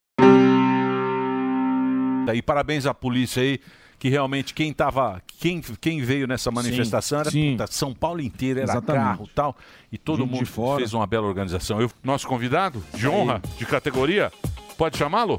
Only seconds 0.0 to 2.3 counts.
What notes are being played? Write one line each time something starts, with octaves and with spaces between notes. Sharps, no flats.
C3 G3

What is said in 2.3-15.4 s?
aí. Parabéns à polícia aí, que realmente quem tava. Quem, quem veio nessa manifestação era sim. puta, São Paulo inteiro, era Exatamente. carro e tal. E todo Gente mundo fora. fez uma bela organização. Eu, nosso convidado, de honra, de categoria, pode chamá-lo?